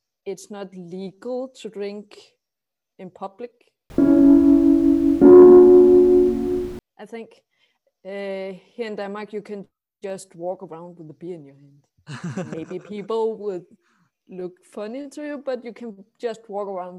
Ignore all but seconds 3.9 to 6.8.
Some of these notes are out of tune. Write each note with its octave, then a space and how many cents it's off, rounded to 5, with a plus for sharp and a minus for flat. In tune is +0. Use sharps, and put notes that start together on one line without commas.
C#4 +15 E4 +0
A#3 +0 C#4 +35 F#4 -40